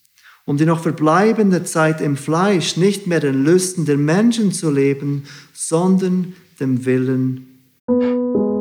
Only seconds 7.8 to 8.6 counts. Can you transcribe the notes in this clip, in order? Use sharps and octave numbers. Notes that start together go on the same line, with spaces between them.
B3
G#3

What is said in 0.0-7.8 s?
Um die noch verbleibende Zeit im Fleisch nicht mehr den Lüsten der Menschen zu leben, sondern dem Willen